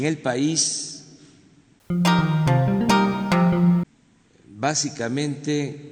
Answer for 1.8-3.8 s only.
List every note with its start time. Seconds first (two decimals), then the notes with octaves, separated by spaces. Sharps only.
1.90 F3
2.05 D#4 G4 A#4
2.19 D#3
2.47 C3 F3
2.68 G3
2.81 A#3
2.89 G3 D#4 G4 A#4
3.32 C3 F3
3.52 F3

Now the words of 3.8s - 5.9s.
básicamente